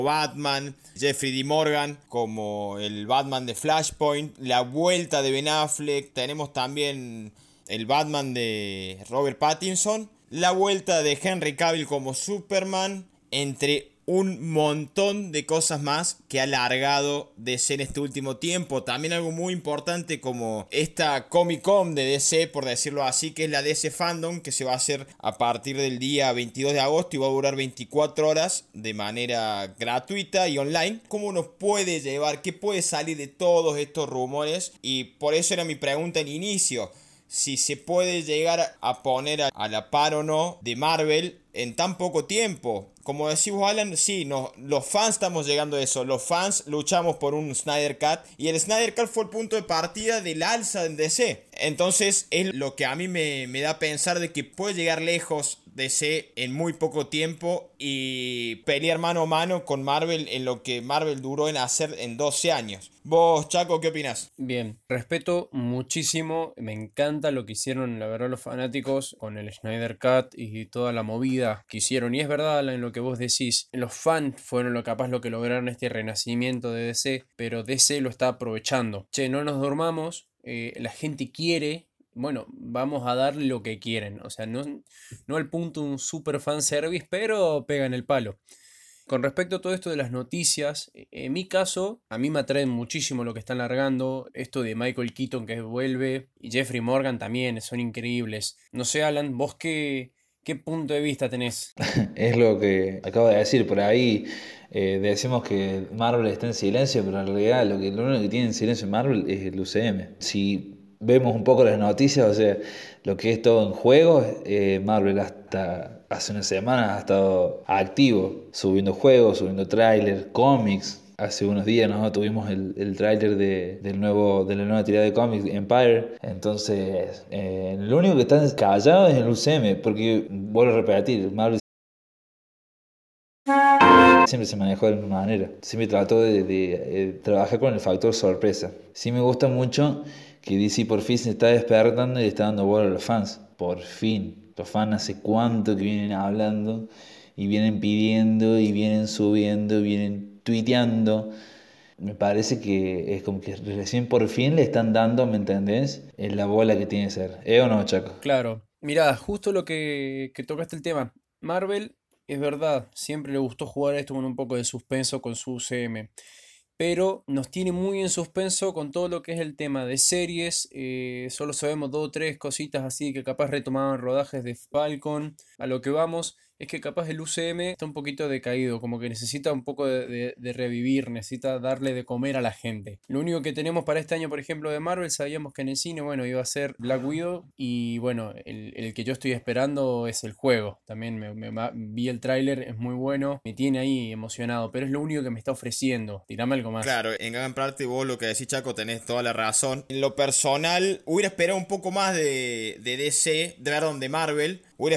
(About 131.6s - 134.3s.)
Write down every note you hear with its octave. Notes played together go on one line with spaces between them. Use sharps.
C#4
F2 F4 A4 A#4 C5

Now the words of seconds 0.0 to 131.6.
Batman, Jeffrey D. Morgan como el Batman de Flashpoint, la vuelta de Ben Affleck, tenemos también el Batman de Robert Pattinson, la vuelta de Henry Cavill como Superman, entre un montón de cosas más que ha alargado DC en este último tiempo. También algo muy importante como esta Comic Con de DC, por decirlo así, que es la DC Fandom, que se va a hacer a partir del día 22 de agosto y va a durar 24 horas de manera gratuita y online. ¿Cómo nos puede llevar? ¿Qué puede salir de todos estos rumores? Y por eso era mi pregunta en inicio si se puede llegar a poner a, la par o no de Marvel en tan poco tiempo. Como decimos Alan, sí, no, los fans estamos llegando a eso. Los fans luchamos por un Snyder Cut y el Snyder Cut fue el punto de partida del alza en DC. Entonces es lo que a mí me, me da a pensar de que puede llegar lejos DC en muy poco tiempo y pelear mano a mano con Marvel en lo que Marvel duró en hacer en 12 años. Vos, Chaco, ¿qué opinas? Bien, respeto muchísimo, me encanta lo que hicieron, la verdad, los fanáticos con el Snyder Cut y toda la movida que hicieron. Y es verdad en lo que vos decís, los fans fueron lo capaz lo que lograron este renacimiento de DC, pero DC lo está aprovechando. Che, no nos dormamos, eh, la gente quiere bueno, vamos a darle lo que quieren. O sea, no, no al punto un super fan service, pero pegan el palo. Con respecto a todo esto de las noticias, e, en mi caso, a mí me atrae muchísimo lo que están largando. Esto de Michael Keaton que vuelve y Jeffrey Morgan también, son increíbles. No sé, Alan, vos qué, qué punto de vista tenés. es lo que acabo de decir, por ahí eh, decimos que Marvel está en silencio, pero en realidad lo, que, lo único que tiene en silencio Marvel es el UCM. Si vemos un poco las noticias, o sea, lo que es todo en juego, eh, Marvel hasta hace una semana ha estado activo, subiendo juegos, subiendo trailers, cómics. Hace unos días nosotros tuvimos el, el tráiler de, del nuevo, de la nueva tirada de cómics, Empire. Entonces, eh, lo único que está callado es el UCM, porque, vuelvo a repetir, Marvel